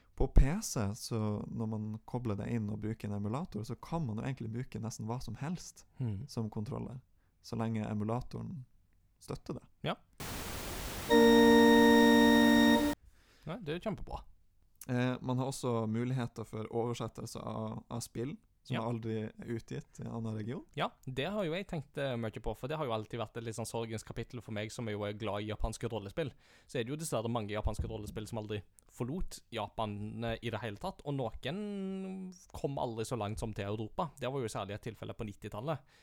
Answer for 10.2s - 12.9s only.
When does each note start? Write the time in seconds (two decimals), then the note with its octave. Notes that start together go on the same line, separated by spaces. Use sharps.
11.10 A#3 D4 A#4 A#6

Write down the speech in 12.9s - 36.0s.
Nei, det er kjempebra. Eh, man har også muligheter for oversettelse av, av spill som Ja. aldri er utgitt i en annen region. Ja, det har jo jeg tenkt eh, mye på, for det har jo alltid vært et litt sånn sorgens kapittel for meg, som er jo er glad i japanske rollespill. Så er det jo dessverre mange japanske rollespill som aldri forlot Japan eh, i det hele tatt, og noen kom aldri så langt som til Europa. Det var jo særlig et tilfelle på 90-tallet.